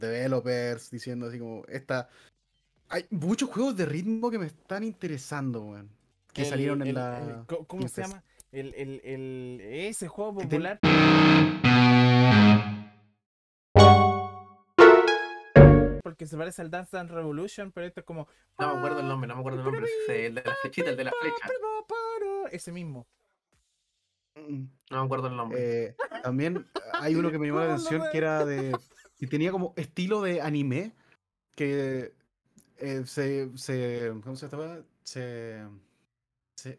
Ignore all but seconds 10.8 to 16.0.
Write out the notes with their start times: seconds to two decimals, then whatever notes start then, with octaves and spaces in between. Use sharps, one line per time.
10.84 F#2 D#3
11.65 B2
12.31 G#2
13.76 G2 G3 G#3 F#5 C#6
14.78 F4 F#4 A4 A#4 E5 F#5
15.08 G#5
15.56 G1 D2 D3 A#3 C#5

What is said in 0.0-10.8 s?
developers diciendo así como esta hay muchos juegos de ritmo que me están interesando, weón. Que El- salieron en el- la el- ¿cómo- ¿Cómo Game se Fest. llama? El, el, el- ese juego Que ten- popular